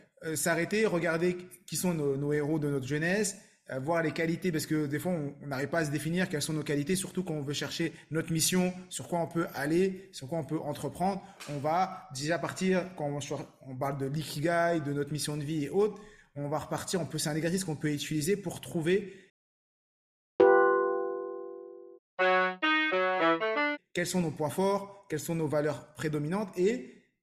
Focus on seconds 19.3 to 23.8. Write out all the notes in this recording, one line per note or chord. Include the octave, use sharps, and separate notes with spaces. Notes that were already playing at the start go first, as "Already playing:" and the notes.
F4 G4 B4
F#3
D#4
F#3
E3
A3
D4